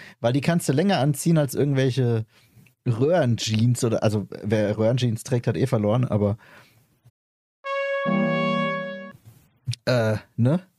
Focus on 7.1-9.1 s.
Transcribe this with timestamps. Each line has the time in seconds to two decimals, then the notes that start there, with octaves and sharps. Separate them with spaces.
7.65 C#5
8.05 E3 G3 A#3 C#5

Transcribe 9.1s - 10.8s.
äh, ne?